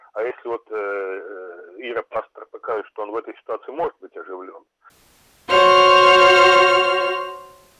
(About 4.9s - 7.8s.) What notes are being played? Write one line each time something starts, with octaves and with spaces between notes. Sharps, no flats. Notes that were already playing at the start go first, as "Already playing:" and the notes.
F#4 C5 C#5 F6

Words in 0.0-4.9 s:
А если вот Ира Пастор покажет, что он в этой ситуации может быть оживлен,